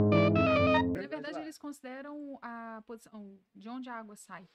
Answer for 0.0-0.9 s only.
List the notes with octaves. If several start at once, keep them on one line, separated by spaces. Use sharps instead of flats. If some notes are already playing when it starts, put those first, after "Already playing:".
Already playing: G#2 D4
E3 D5
F2 E5
D#5
F2 D5
D#5
A#5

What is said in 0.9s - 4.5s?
na É, verdade, eles consideram a posição de onde a água sai.